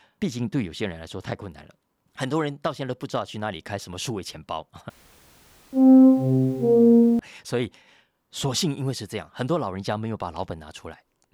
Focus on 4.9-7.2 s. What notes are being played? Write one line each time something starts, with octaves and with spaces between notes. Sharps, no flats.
C4
C3
A#3